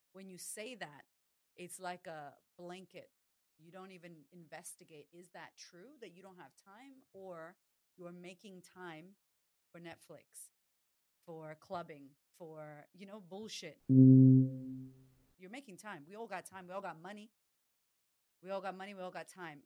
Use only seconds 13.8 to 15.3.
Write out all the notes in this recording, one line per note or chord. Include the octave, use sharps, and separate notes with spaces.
C3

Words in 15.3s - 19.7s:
You're making time. We all got time. We all got money. We all got money. We all got time.